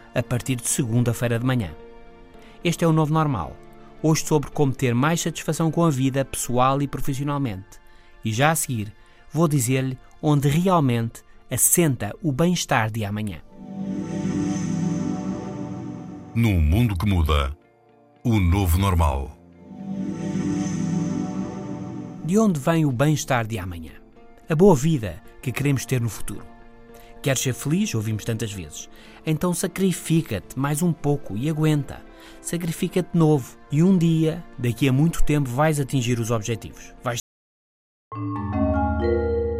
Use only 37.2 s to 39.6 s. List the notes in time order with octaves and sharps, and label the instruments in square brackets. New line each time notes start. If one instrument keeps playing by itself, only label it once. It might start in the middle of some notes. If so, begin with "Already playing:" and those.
[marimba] A2 D4
F#2 G#3 C#6
D#2 A3 C#4 D#5 F#5
G#5 F6
F4 A#4 B4